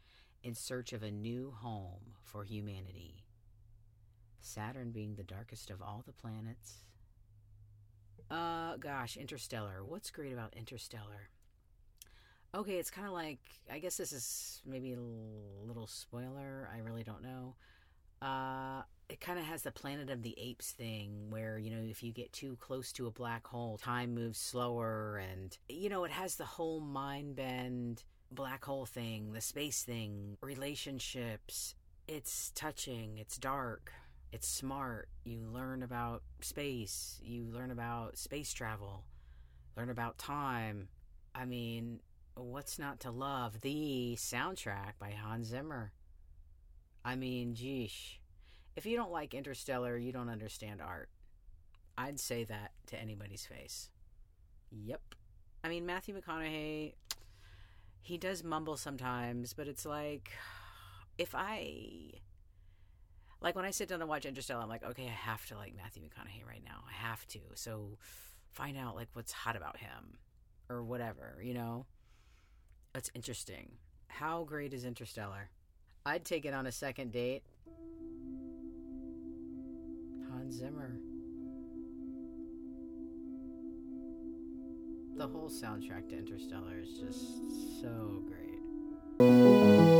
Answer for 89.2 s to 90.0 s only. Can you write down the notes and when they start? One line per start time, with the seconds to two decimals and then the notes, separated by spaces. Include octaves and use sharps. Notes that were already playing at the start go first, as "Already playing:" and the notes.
Already playing: B2 B4
89.29 B3
89.45 G#3
89.62 G#2
89.78 E3